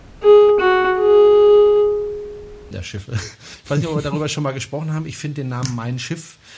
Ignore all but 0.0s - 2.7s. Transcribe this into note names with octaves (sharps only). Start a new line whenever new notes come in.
G#4
F#4
G#4